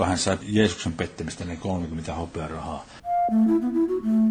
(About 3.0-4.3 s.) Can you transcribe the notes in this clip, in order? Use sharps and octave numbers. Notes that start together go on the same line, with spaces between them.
F5
A3
E4
B3
E4
F#4
A3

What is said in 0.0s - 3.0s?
hän sai Jeesuksen pettämistä, ne 30 rahaa,